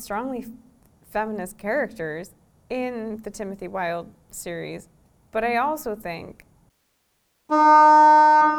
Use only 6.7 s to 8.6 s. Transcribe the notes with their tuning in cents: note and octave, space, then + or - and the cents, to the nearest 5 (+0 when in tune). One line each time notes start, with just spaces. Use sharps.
D#4 -35